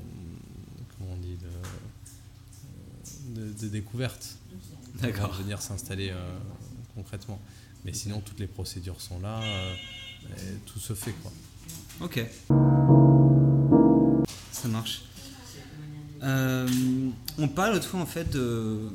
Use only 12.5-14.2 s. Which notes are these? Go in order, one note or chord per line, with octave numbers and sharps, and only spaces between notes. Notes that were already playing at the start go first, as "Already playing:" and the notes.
Already playing: C#2 C#3 E3 A#3 D#4
C#2 C#3 E3 A#3 D#4
C#2 C#3 E3 A#3 D#4